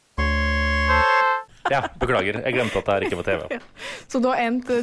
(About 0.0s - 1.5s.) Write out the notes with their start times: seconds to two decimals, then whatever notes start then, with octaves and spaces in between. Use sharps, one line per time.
0.18 D2 C#5 C6 C#6
0.89 A4 C5